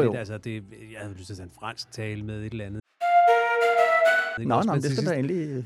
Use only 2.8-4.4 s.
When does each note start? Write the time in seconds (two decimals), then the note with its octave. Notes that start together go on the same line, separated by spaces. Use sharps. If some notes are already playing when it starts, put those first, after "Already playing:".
3.01 F5
3.27 A#4
3.61 F5
3.77 E5
4.05 F#6